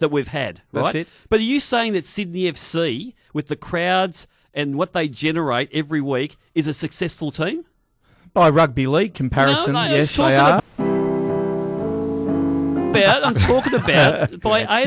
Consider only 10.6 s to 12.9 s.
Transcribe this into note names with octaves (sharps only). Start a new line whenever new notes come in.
C3 E3 G3
C3 E3 G3
F#2 C#3 E3 A3
F#2 C#3 E3 A3
G3 C4 F4